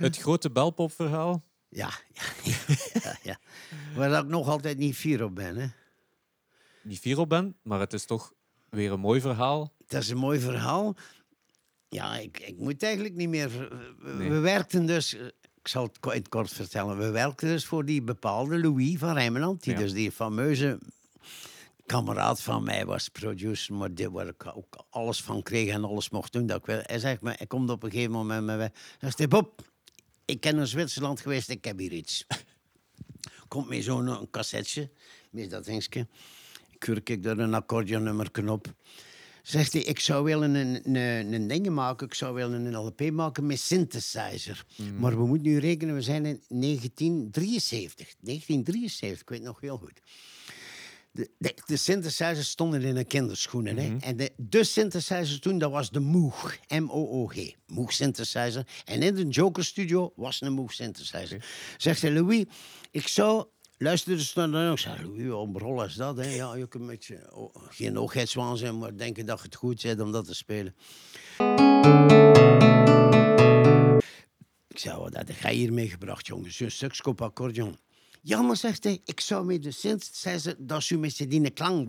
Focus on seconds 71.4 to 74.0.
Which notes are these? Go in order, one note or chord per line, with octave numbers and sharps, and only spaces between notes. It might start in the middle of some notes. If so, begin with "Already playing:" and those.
Already playing: G#3 B3
C#4
D3
A3
B2
A3
D4
A3
B2
D3